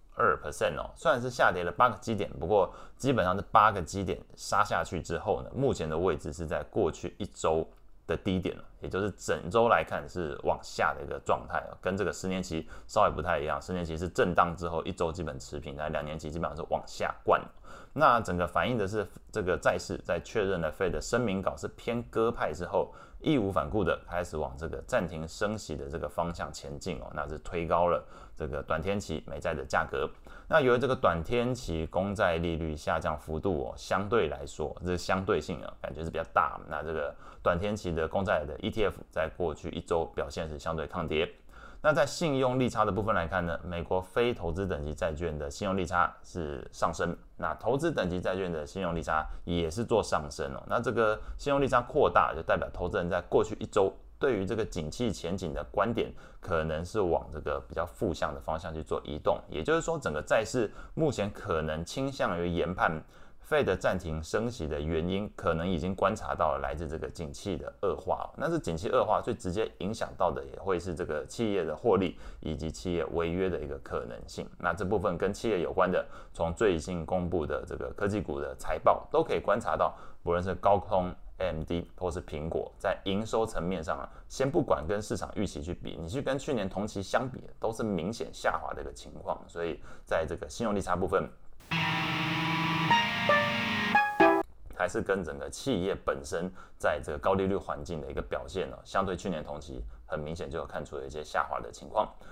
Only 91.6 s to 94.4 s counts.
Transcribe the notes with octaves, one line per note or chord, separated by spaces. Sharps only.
D#3 E3
G#3 A#3 A#5
D5
G#5
E4 G4 G#5